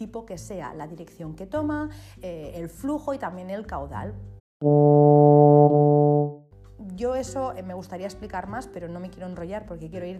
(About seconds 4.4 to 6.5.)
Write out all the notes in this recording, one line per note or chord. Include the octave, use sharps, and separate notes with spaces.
D3
D3